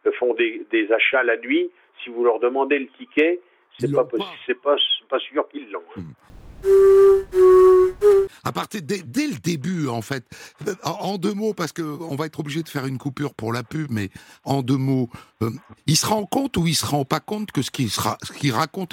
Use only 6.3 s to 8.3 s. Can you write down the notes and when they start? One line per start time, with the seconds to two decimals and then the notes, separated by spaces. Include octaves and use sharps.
6.65 G4
7.34 F#4
8.02 G#4
8.12 G4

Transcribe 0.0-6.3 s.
font des, des achats la nuit, si vous leur demandez le ticket, c'est pas, c'est pas, pas sûr qu'ils l'ont. Hein. Hmm.